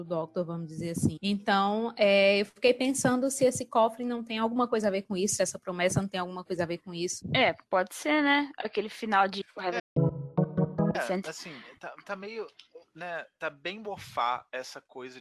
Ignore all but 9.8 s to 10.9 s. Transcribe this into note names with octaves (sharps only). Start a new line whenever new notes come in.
C#3 E3
D#3 F#3
D#3 F#3
E3 G#3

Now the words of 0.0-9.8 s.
Doctor, vamos dizer assim. Então, é, eu fiquei pensando se esse cofre não tem alguma coisa a ver com isso, se essa promessa não tem alguma coisa a ver com isso. É, pode ser, né? Aquele final de Heaven